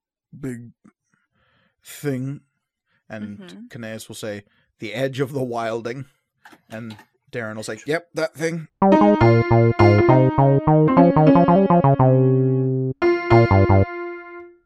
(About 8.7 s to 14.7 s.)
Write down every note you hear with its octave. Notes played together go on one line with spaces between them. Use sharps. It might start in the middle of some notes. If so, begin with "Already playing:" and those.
G3
D#4
G#3
A#2 F4
A#2
G#2 F4
F4
C3 D#4
C#3
D#3
C4
F3 C#4
D#3
C#4
F3
F3
G3
F3
C#3
C3
F4
A#2 F4
G2
G2